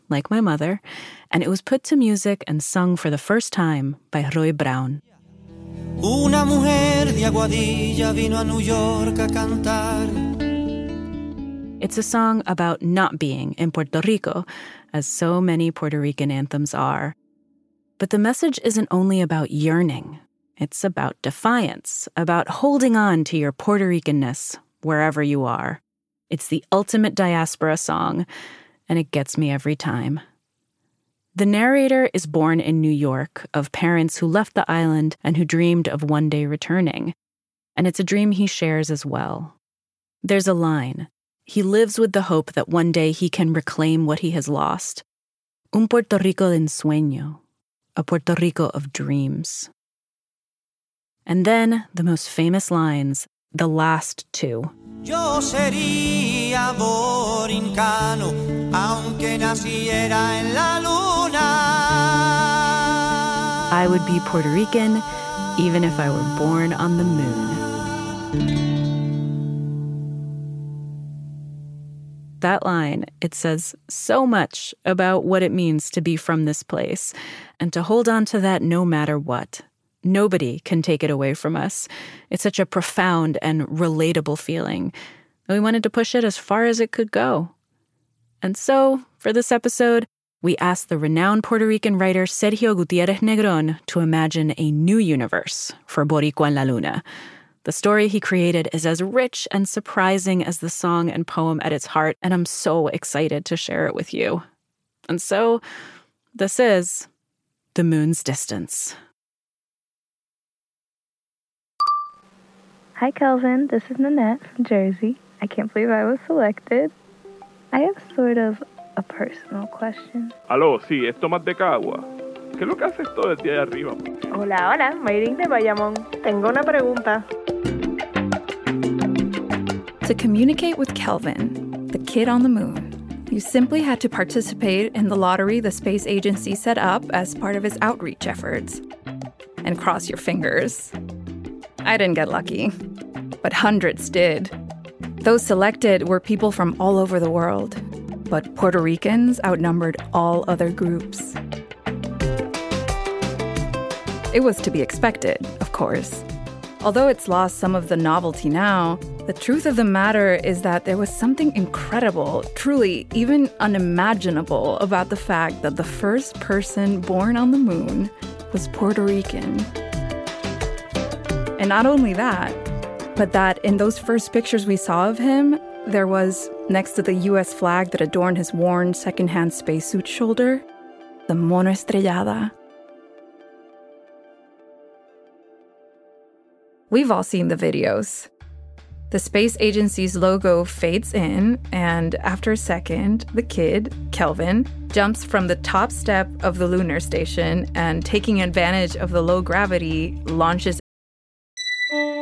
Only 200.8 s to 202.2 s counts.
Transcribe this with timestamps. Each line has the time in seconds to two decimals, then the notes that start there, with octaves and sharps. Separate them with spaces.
201.57 B6
201.90 D4